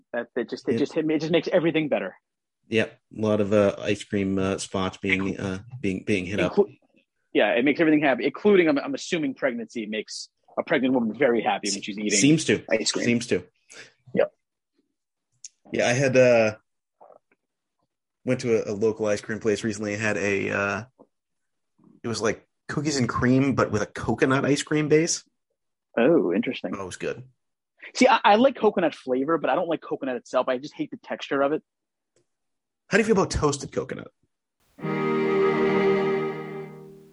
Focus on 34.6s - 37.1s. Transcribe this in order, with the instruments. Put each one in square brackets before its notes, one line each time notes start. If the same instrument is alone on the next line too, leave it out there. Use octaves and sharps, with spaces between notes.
[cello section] D#3 G3 A#3 G4 G#4